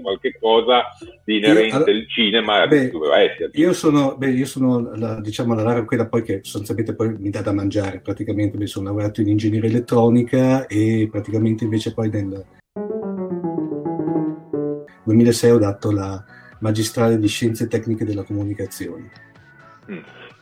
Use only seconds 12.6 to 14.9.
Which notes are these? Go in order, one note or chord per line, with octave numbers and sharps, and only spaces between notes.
G#3
A3
G3
F#3
F3
E3
D#3
D3
E3
D#3
E3
D#3
D3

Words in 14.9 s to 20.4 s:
2006 ho dato la magistrale di scienze tecniche della comunicazione. Mm.